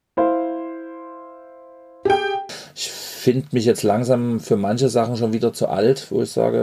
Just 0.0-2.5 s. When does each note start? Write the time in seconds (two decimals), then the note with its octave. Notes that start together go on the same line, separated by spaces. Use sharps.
0.17 E4 C5 F5
2.05 G4 G#4 G5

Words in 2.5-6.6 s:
Ich finde mich jetzt langsam für manche Sachen schon wieder zu alt, wo ich sage,